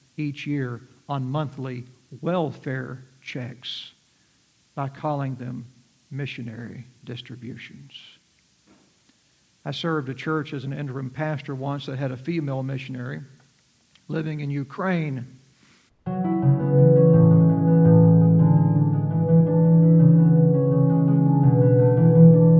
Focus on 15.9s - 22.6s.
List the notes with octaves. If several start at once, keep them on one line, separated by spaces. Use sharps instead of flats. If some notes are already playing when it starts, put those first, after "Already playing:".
F#3
E4
C#3
B3
E3
C#4
A2
G#3
E3
B3
A2
G#3
G#3
D3
D3
D4
G#3
E3
E3
D4
E3
E4
C#3
B3
E3
C#4
C#3
G#3
G#3
D4
B2
B3
A3
E3
E3
D4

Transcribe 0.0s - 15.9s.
each year on monthly welfare checks by calling them missionary distributions. I served a church as an interim pastor once that had a female missionary living in Ukraine,